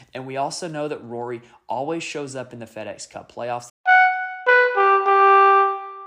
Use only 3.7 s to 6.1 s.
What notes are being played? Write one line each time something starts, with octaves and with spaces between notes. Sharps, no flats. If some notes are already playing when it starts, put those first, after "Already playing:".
F#5
B4
G4
G4